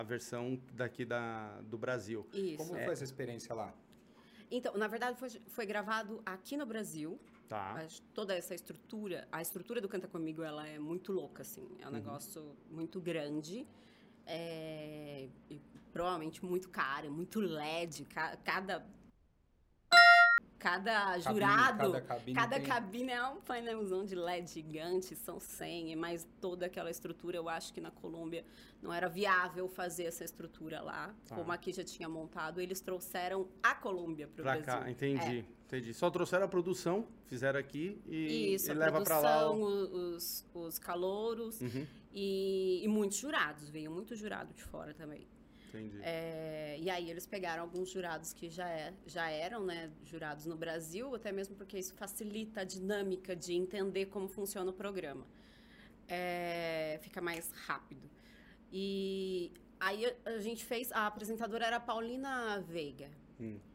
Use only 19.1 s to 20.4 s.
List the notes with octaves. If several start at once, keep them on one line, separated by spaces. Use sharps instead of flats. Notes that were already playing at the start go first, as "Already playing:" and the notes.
F5 F6 A#6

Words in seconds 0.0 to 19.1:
a versão daqui da, do Brasil. Isso. Como É. foi essa experiência lá? Então, na verdade, foi, foi gravado aqui no Brasil. Tá. Mas Toda essa estrutura, a estrutura do Canta Comigo, ela é muito louca, assim. É um negócio muito grande. é, e provavelmente muito caro, muito LED. ca- Cada,